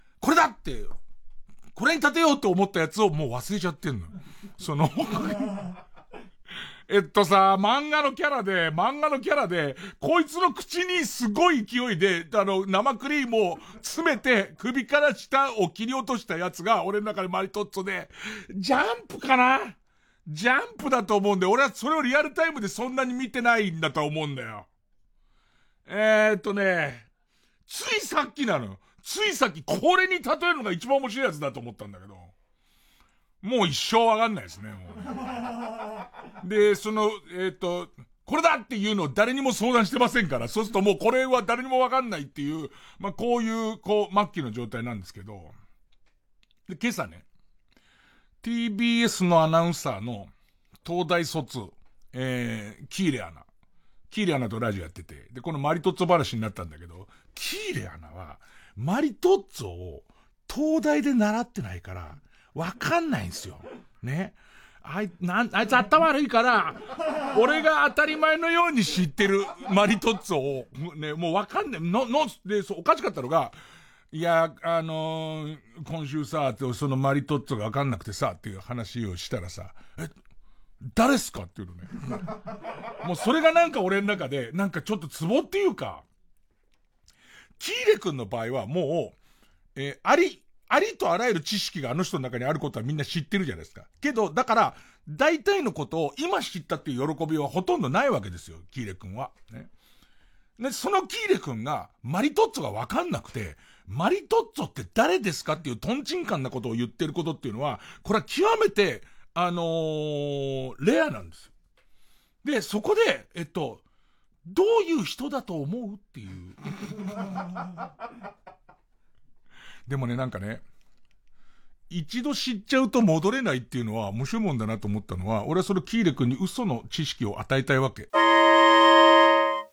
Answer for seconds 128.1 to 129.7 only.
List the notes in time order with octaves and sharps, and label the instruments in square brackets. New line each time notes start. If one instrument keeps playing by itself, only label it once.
[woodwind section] G#3 E4 C#5 D#5 A#5 C6